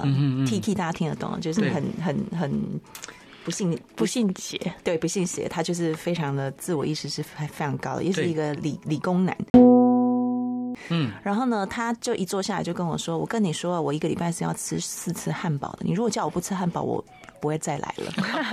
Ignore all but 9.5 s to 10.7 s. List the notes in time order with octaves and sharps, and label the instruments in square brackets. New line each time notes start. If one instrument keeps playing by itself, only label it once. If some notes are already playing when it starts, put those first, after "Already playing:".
[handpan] B3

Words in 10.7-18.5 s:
嗯，然后呢，他就一坐下来就跟我说：“我跟你说，我一个礼拜是要吃四次汉堡的。你如果叫我不吃汉堡，我不会再来了。